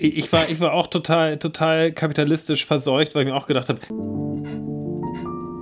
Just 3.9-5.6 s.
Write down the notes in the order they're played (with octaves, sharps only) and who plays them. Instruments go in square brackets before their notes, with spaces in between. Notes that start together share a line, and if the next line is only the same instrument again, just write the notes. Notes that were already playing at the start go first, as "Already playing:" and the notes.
Already playing: [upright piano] A3 E4
G2
D3
D3
A3
D3
F3
E2 A#5
F3
D6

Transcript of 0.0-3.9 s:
Ich war, ich war auch total, total kapitalistisch verseucht, weil ich mir auch gedacht habe,